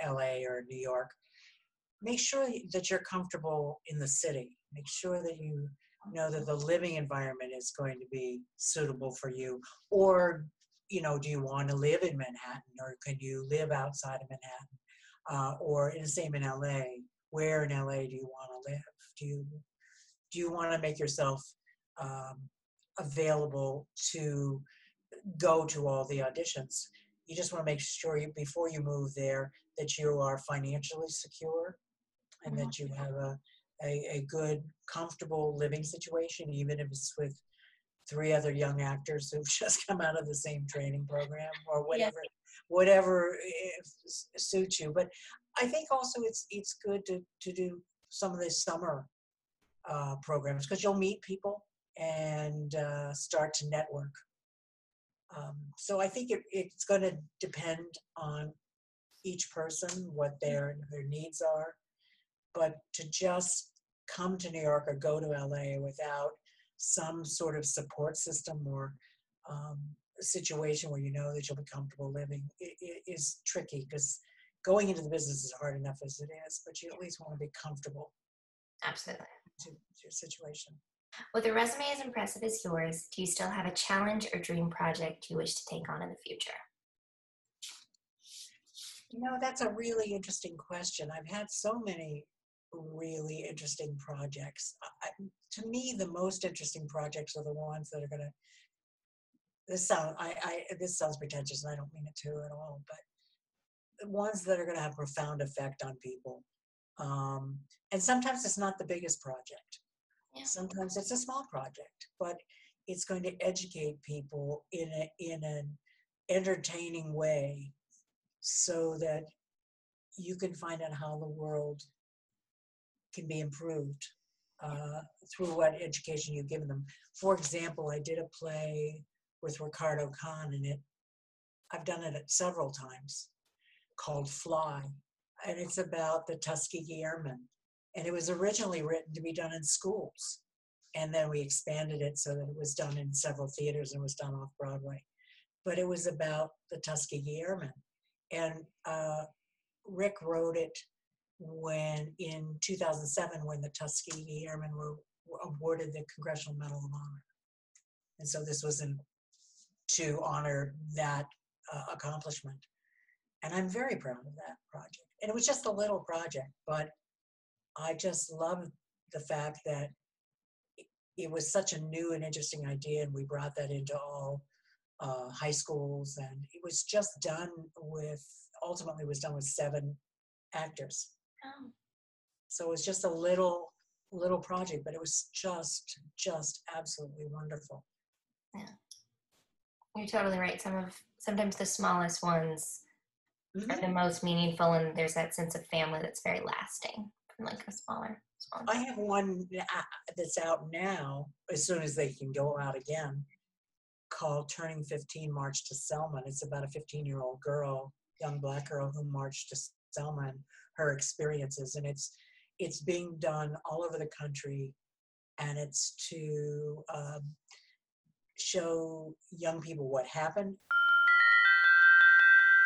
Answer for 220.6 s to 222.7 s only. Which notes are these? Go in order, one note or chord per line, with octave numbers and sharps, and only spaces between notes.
F6
F6
F6 B6
A#6
F6
B6
G6
G6
G6
G6
G6
G6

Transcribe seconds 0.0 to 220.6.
LA or New York, make sure that you're comfortable in the city. Make sure that you know that the living environment is going to be suitable for you. Or, you know, do you want to live in Manhattan or can you live outside of Manhattan? Uh, or in the same in LA, where in LA do you want to live? Do you do you want to make yourself um, available to go to all the auditions? You just want to make sure you, before you move there that you are financially secure and that you mm-hmm. have a, a, a good, comfortable living situation, even if it's with three other young actors who've just come out of the same training program or whatever whatever eh, eh, suits you. But i think also it's it's good to to do some of the summer uh, programs because you'll meet people and uh, start to network um, so i think it, it's going to depend on each person what their their needs are but to just come to new york or go to la without some sort of support system or um, situation where you know that you'll be comfortable living it, it is tricky because going into the business is hard enough as it is, but you at least want to be comfortable. Absolutely. To, to your situation. With a resume as impressive as yours, do you still have a challenge or dream project you wish to take on in the future? You know, that's a really interesting question. I've had so many really interesting projects. I, to me, the most interesting projects are the ones that are going to. This sound I, I this sounds pretentious, and I don't mean it to at all. But the ones that are going to have profound effect on people, um, and sometimes it's not the biggest project. Yeah. Sometimes it's a small project, but it's going to educate people in a in an entertaining way, so that you can find out how the world can be improved uh, through what education you've given them. For example, I did a play with Ricardo Khan, and it I've done it several times called Fly, and it's about the Tuskegee Airmen. And it was originally written to be done in schools, and then we expanded it so that it was done in several theaters and was done off Broadway. But it was about the Tuskegee Airmen, and uh, Rick wrote it when in 2007 when the Tuskegee Airmen were, awarded the Congressional Medal of Honor. And so this was in, to honor that uh, accomplishment. And I'm very proud of that project. And it was just a little project, but I just love the fact that it was such a new and interesting idea, and we brought that into all uh, high schools, and it was just done with ultimately was done with seven actors. Oh. So it was just a little little project, but it was just just absolutely wonderful. Yeah. You're totally right. Some of sometimes the smallest ones mm-hmm. are the most meaningful and there's that sense of family that's very lasting from like a smaller, smaller I have one that's out now as soon as they can go out again called Turning 15 March to Selma. It's about a 15 year old girl, young black girl who marched to Selma and her experiences. And it's it's being done all over the country and it's to um, show young people what happened